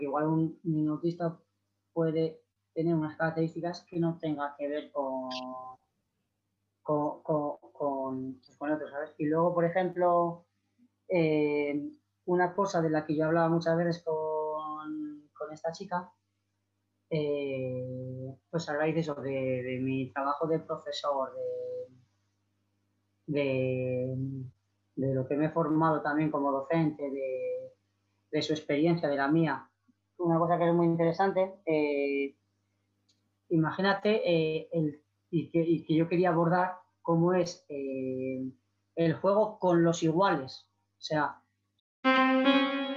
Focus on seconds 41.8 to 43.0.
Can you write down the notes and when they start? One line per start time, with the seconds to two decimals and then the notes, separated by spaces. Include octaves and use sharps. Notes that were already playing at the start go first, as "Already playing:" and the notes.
42.05 C4
42.44 C#4